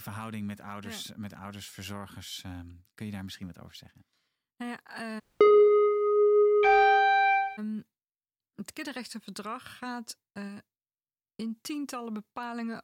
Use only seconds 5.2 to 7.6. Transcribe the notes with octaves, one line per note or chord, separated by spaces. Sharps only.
G#4
G5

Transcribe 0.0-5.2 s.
verhouding met ouders, ja. met ouders, verzorgers? Um, kun je daar misschien wat over zeggen? Nou ja,